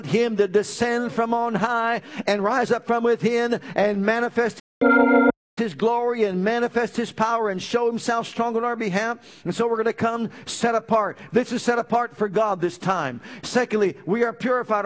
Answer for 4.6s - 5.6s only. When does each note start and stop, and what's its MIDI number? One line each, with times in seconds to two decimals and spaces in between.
4.81 5.30 59
4.81 5.30 61
4.81 5.30 70
4.81 5.30 77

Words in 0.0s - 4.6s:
Him to descend from on high and rise up from within and manifest